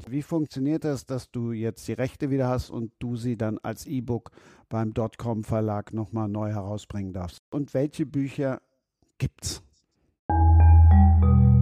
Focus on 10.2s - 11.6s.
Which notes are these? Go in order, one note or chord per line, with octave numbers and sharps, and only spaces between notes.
E2
E2
G3
B2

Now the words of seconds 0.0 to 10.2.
Wie funktioniert das, dass du jetzt die Rechte wieder hast und du sie dann als E-Book beim Dotcom Verlag nochmal neu herausbringen darfst? Und welche Bücher gibt's?